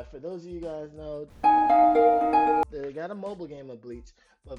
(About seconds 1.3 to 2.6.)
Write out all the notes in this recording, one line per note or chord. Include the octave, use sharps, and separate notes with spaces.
D#4 G#5
D#4 F5
A#4 F5
D#4
G#5
A#4